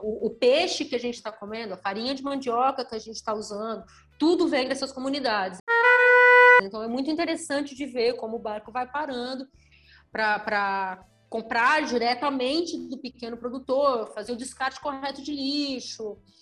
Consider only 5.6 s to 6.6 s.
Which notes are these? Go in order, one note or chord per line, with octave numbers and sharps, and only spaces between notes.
A#4
B4
B4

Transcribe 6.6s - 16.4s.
Então, é muito interessante de ver como o barco vai parando para comprar diretamente do pequeno produtor, fazer o descarte correto de lixo,